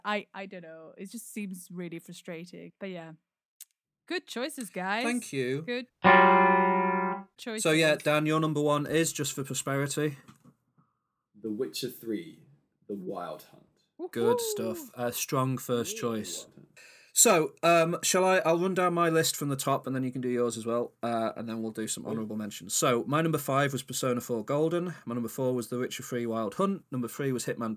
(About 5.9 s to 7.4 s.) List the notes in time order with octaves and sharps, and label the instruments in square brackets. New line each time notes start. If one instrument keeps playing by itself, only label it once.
[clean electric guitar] F#3 G3 F4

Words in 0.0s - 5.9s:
I I don't know. It just seems really frustrating. But yeah. Good choices, guys. Thank you. Good